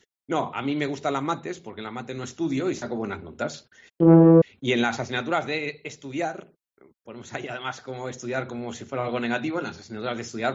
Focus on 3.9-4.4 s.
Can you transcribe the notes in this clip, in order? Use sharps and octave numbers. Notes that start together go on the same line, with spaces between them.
E3